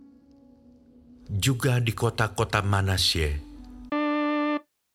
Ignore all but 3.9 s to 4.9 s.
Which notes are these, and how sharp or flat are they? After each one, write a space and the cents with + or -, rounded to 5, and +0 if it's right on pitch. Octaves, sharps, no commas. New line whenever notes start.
D4 +15